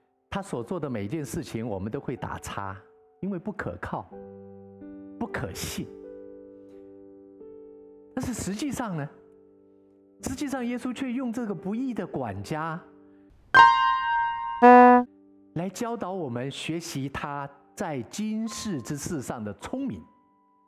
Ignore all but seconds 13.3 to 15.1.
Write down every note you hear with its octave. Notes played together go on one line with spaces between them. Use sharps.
A#5 C6 G6
B3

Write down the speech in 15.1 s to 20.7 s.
来教导我们学习他在今世之事上的聪明。